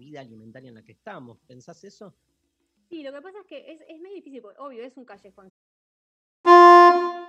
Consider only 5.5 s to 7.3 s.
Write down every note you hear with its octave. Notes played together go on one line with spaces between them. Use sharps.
F4